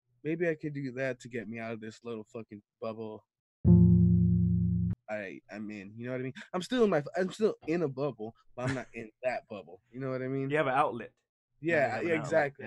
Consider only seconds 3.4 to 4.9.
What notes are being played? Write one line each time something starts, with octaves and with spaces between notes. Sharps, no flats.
E2 A2 F3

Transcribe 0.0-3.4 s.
Maybe I could do that to get me out of this little fucking bubble